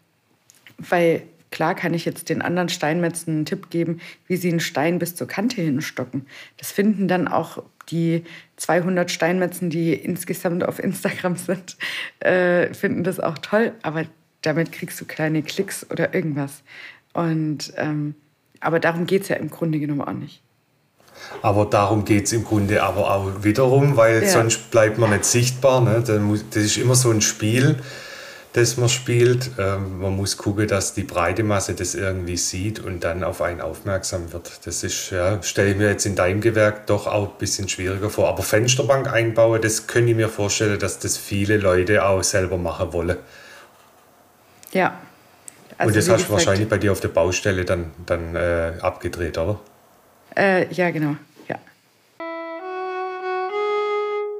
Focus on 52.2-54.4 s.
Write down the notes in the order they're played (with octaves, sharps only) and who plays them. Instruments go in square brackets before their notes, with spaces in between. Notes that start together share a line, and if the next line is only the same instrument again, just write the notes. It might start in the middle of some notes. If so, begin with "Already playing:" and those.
Already playing: [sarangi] E4
F#4
F#4
G#4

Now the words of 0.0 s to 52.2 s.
weil klar kann ich jetzt den anderen Steinmetzen einen Tipp geben, wie sie einen Stein bis zur Kante hinstocken. Das finden dann auch die 200 Steinmetzen, die insgesamt auf Instagram sind, äh, finden das auch toll, aber damit kriegst du kleine Klicks oder irgendwas. Und, ähm, aber darum geht es ja im Grunde genommen auch nicht. Aber darum geht es im Grunde aber auch wiederum, weil ja. sonst bleibt man nicht sichtbar. Ne? Das ist immer so ein Spiel, das man spielt. Ähm, man muss gucken, dass die breite Masse das irgendwie sieht und dann auf einen aufmerksam wird. Das ist, ja, stelle ich mir jetzt in deinem Gewerk doch auch ein bisschen schwieriger vor. Aber Fensterbank einbauen, das könnte ich mir vorstellen, dass das viele Leute auch selber machen wollen. Ja, also und das hast du wahrscheinlich bei dir auf der Baustelle dann, dann äh, abgedreht, oder? Äh, ja, genau.